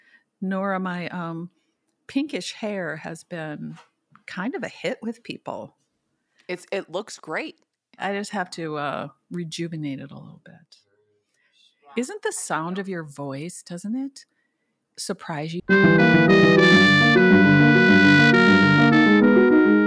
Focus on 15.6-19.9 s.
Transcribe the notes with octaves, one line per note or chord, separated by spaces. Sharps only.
G3 C5
E3
A#3 B4
E3
G3 D#5
E3
F#3 D5
G2
D3
A#3
F#3 B4
G2
D3
A#3
F#3
G2
D3
A#3
F#3 A#4
G2
D3
A#3
D#4 A4
G#3
B3 A#4
F#4
D#4 A#4
G#3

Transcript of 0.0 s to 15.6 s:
Nora, my um, pinkish hair has been kind of a hit with people. It's it looks great. I just have to uh, rejuvenate it a little bit. Isn't the sound of your voice, doesn't it surprise you?